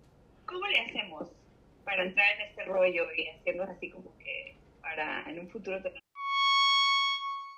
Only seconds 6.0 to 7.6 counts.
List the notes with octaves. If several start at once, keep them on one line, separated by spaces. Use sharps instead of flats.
C#6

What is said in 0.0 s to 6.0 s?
¿Cómo le hacemos para entrar en este rollo y hacernos así como que para en un futuro tener